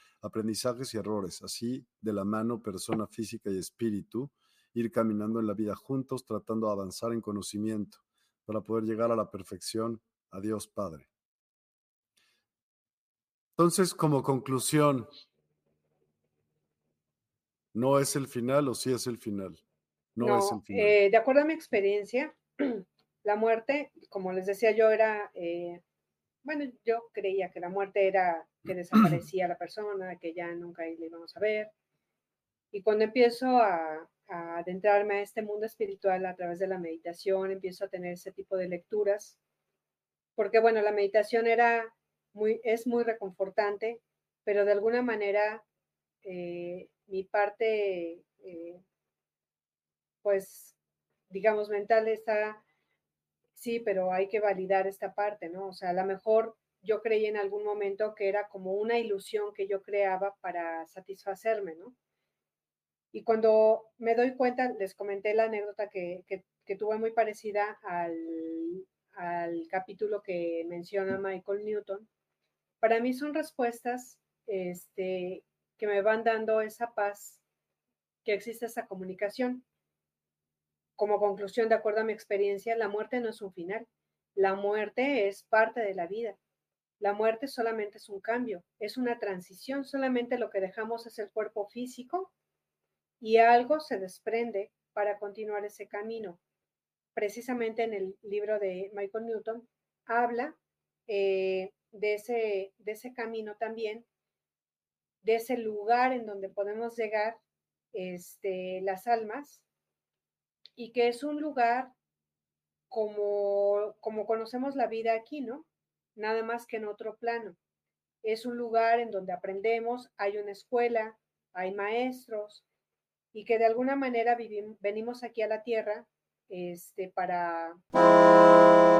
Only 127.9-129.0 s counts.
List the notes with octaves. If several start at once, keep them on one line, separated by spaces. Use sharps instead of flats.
F3 G#3 C4 E4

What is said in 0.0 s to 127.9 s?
aprendizajes y errores, así de la mano persona física y espíritu, ir caminando en la vida juntos, tratando de avanzar en conocimiento para poder llegar a la perfección, a Dios Padre. Entonces, como conclusión, ¿no es el final o sí es el final? No, eh, de acuerdo a mi experiencia, la muerte, como les decía yo, era, eh, bueno, yo creía que la muerte era que desaparecía la persona, que ya nunca le íbamos a ver. Y cuando empiezo a, adentrarme a este mundo espiritual a través de la meditación, empiezo a tener ese tipo de lecturas, porque bueno, la meditación era muy, es muy reconfortante, pero de alguna manera eh, mi parte pues, digamos, mental está, sí, pero hay que validar esta parte, ¿no? O sea, a lo mejor yo creí en algún momento que era como una ilusión que yo creaba para satisfacerme, ¿no? Y cuando me doy cuenta, les comenté la anécdota que, tuve muy parecida al, al, capítulo que menciona Michael Newton. Para mí son respuestas este, que me van dando esa paz, que existe esa comunicación como conclusión, de acuerdo a mi experiencia, la muerte no es un final. La muerte es parte de la vida. La muerte solamente es un cambio, es una transición, solamente lo que dejamos es el cuerpo físico y algo se desprende para continuar ese camino. Precisamente en el libro de Michael Newton habla eh, de, ese, de ese camino también, de ese lugar en donde podemos llegar este, las almas y que es un lugar como, como conocemos la vida aquí, ¿no? Nada más que en otro plano. Es un lugar en donde aprendemos, hay una escuela, hay maestros, y que de alguna manera venimos aquí a la Tierra este, para,